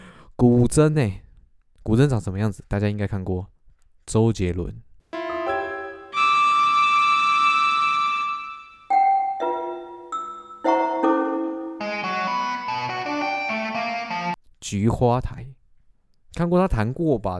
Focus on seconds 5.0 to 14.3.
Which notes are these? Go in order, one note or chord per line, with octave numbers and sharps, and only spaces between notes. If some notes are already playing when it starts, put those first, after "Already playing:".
E4 F4
D#6
G4 C#5 G5 E6 G#6
D6 E6
F#5 G5
F4 B4 E5
E6
E4 C5 E5 F#5 A#5 C#6
C#4 E4 A4 C5 D6
G#3
F#3
B3
B2
F#4
D4
G5
A3
A#3
F3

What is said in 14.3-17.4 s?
《菊花台》，看过他弹过吧？